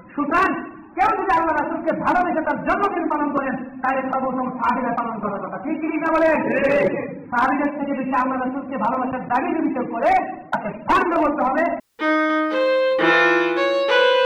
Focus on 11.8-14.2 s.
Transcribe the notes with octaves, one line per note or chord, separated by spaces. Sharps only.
D#4
C5
E3 F4
C#5
B4 C5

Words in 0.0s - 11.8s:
সুতরাং কেউ যদি আল্লাহ রাসুলকে ভালোবেসে তার জন্মদিন পালন করেন তাহলে সর্বপ্রথম সাহাবিরা পালন করার কথা। ঠিক কি না বলেন? সাহাবিদের থেকে বেশি আল্লাহ রাসুলকে ভালোবাসার দাবি যদি কেউ করে তাকে খন্ড বলতে হবে